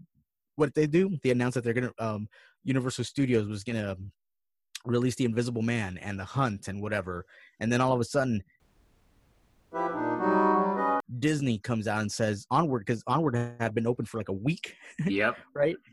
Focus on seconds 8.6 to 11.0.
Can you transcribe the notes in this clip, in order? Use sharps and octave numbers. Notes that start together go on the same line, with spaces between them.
F3 E4 G4 B4 E5
A#2 D4 D#4
F#3 G3 D#4 F#4
F#3 G3
C#4 B4 D#5